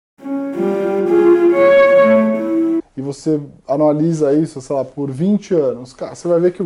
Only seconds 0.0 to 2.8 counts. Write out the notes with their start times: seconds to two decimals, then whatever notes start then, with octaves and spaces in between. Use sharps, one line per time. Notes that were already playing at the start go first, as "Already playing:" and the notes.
0.20 C#4
0.55 G3 F4
1.08 F4 G#4
1.52 C#5
2.01 A3
2.37 E4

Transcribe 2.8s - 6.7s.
e você analisa isso, sei lá, por 20 anos, cara, você vai ver que o